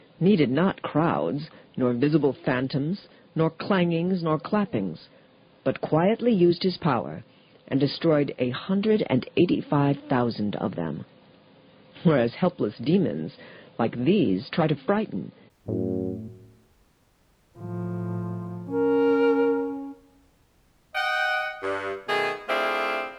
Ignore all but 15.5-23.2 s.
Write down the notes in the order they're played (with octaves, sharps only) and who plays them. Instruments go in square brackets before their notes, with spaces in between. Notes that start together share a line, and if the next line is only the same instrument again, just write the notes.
[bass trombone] F#2 [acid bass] A2
[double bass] A2 F3
[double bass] C#4 [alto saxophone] A#4
[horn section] D#5 F#5 G5
G2
B2 D#3 A3 G#4
A3 C4 D4 E4 F4 G#4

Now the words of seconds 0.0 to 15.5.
needed not crowds, nor visible phantoms, nor clangings, nor clappings, but quietly used his power and destroyed a hundred and eighty-five thousand of them. Whereas helpless demons, like these, try to frighten,